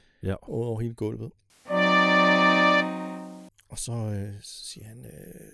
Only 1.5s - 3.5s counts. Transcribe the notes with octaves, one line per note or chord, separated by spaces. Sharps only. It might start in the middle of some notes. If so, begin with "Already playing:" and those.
F#3 C4 D#4 D5